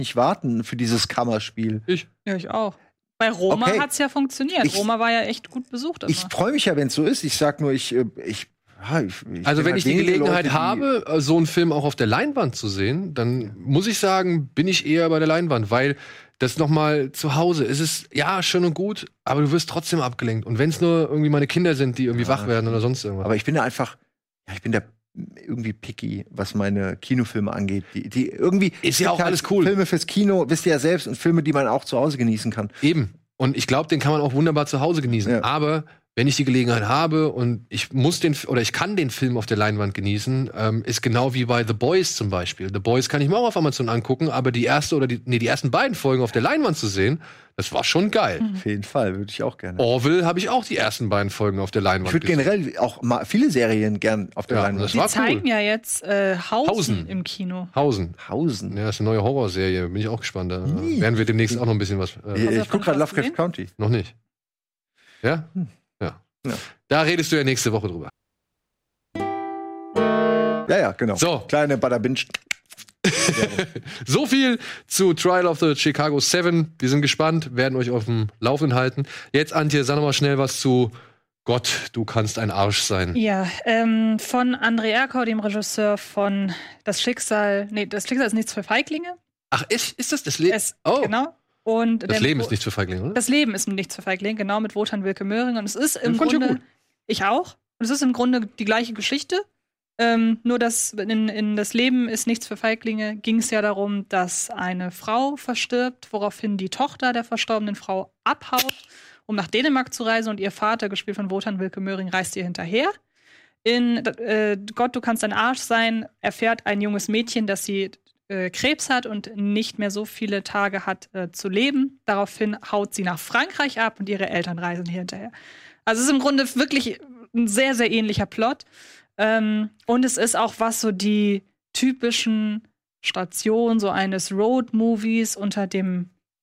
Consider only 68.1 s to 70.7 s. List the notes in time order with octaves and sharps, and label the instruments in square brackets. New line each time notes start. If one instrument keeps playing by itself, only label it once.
[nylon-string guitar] E4 G4
[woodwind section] D#3 A3 [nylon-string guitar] F#4 A4 A#4